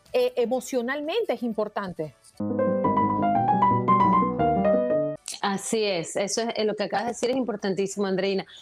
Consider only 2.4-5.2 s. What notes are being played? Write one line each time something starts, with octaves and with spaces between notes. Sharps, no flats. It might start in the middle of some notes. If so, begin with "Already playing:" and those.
Already playing: G#2
B3
C5
G3
G#1 B5
B5
G#2
B5
G#1 F5
B2 G5
G3 G#5
B5
B2
G3 C6
B1 B5
C6
B3
D#2 F5
G3
D#5
B3
D3 D#5